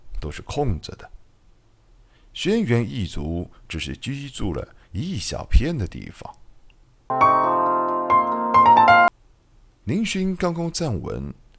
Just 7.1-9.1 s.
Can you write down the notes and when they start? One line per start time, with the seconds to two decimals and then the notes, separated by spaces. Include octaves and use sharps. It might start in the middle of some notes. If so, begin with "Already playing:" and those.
Already playing: C3 A3 C4
7.21 D#4 C#6
7.44 F3
7.66 F4
7.88 F4
8.10 A#3 C6
8.32 A#3
8.54 A4 C6
8.66 A#5
8.76 C4 A5
8.88 F5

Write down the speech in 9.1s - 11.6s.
宁勋刚刚站稳，